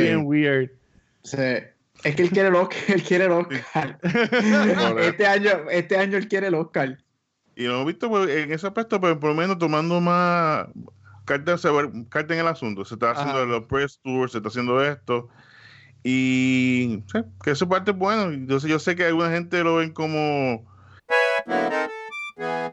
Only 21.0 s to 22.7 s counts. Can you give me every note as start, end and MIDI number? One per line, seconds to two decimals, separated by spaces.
21.11 21.38 71
21.11 21.38 73
21.11 21.38 76
21.11 21.38 80
21.48 21.68 50
21.48 21.68 54
21.48 21.68 58
21.48 21.68 59
21.48 21.68 64
21.69 21.85 60
21.69 21.85 63
21.69 21.85 69
21.69 21.85 70
21.87 22.08 69
22.11 22.29 86
22.39 22.66 52
22.39 22.66 59
22.39 22.66 68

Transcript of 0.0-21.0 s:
bien weird. Sí. Es que él quiere el Oscar, él quiere el Oscar. este año, este año él quiere el Oscar. Y lo hemos visto pues, en ese aspecto, pero por lo menos tomando más carta, se ve- carta en el asunto. Se está haciendo Ajá. los press tours, se está haciendo esto. Y sí, que esa parte es bueno. Entonces yo sé que alguna gente lo ven como